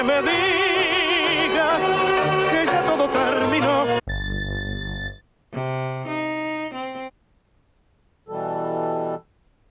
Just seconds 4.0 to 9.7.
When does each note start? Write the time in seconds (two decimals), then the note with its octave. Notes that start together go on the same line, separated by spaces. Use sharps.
4.07 G1 A6
5.53 C3
6.08 D#4
6.74 C4
8.29 B2 E3 G3 A4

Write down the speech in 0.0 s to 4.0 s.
me digas que ya todo terminó